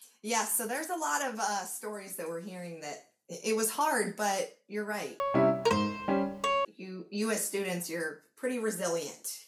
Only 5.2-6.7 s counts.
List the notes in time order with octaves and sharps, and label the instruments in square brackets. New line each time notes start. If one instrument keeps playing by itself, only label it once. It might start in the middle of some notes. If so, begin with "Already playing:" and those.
Already playing: [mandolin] C#5
[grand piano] C3 G3 C#4 E4
[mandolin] A#4
[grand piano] G#2 [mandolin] C5
[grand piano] G3 C#4
[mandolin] C#5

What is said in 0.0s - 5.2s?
Yes, so there's a lot of uh, stories that we're hearing that it was hard, but you're right.